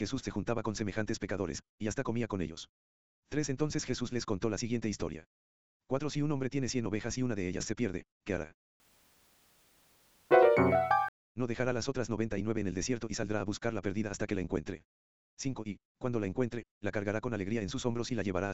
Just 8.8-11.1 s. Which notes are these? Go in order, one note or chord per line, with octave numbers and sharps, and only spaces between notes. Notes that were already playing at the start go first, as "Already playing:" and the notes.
F4 F#4 B4 C5 E5 F#5
A#4 D5
F#2 C3 F#4 C#7
E5 F#5
G5 G#5 D6 G6